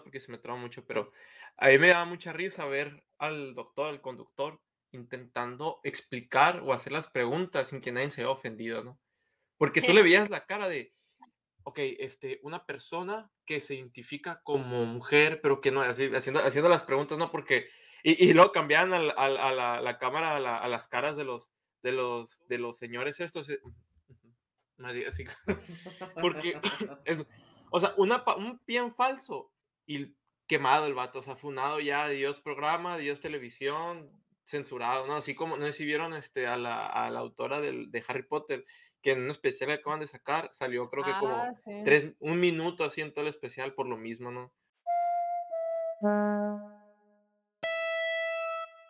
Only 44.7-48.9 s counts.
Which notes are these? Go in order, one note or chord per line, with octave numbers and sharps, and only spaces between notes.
F5
E5
G#3
E5